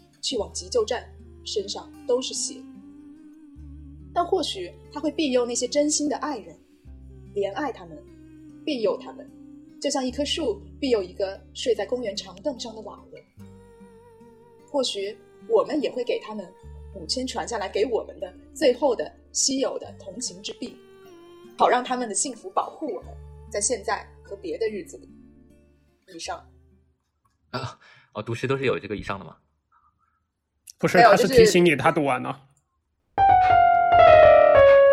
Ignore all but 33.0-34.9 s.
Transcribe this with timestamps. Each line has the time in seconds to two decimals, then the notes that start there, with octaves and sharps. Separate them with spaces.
33.18 G5
33.29 F#5
33.50 F5
33.92 F5
33.99 E5
34.07 D#5
34.13 E5
34.23 D5
34.55 C#5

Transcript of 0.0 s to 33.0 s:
去往急救站，身上都是血。但或许他会庇佑那些真心的爱人，怜爱他们，庇佑他们，就像一棵树庇佑一个睡在公园长凳上的老人。或许我们也会给他们母亲传下来给我们的最后的稀有的同情之臂，好让他们的幸福保护我们，在现在和别的日子里。以上，啊，哦，读诗都是有这个以上的吗？不是，他是提醒你他读完了。